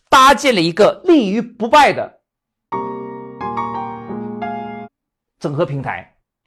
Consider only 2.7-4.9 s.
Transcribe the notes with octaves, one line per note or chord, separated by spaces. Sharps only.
C3 G3 A#3 A#5 C#6
A#2 G3 A#3 G#5 C6
A#5 C#6
G5 A#5
A#2 G#3
F5 G#5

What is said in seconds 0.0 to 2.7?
搭建了一个立于不败的